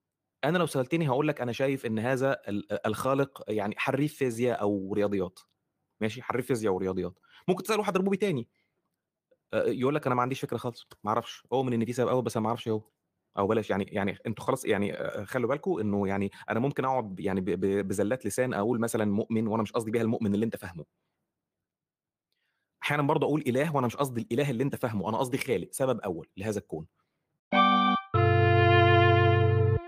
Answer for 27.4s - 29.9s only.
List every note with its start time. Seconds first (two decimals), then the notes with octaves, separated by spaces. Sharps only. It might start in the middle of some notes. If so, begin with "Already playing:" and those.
27.53 G3 B3 F#5 G5 D6
28.14 G2 B2 F4 A4